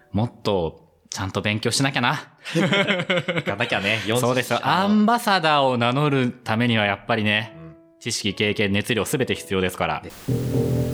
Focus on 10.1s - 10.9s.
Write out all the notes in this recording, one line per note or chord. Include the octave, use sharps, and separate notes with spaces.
E1
E1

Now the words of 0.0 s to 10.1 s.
もっと、ちゃんと勉強しなきゃな。行かなきゃね、40そうですよ。アンバサダーを名乗るためにはやっぱりね、うん知識、経験、熱量すべて必要ですからで。